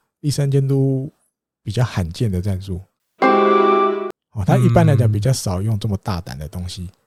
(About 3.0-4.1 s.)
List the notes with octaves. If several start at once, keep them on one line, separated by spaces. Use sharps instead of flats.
G#3 C4 E4 F#4 G4 C5 G5 D6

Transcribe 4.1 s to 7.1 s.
哦，他一般来讲比较少用这么大胆的东西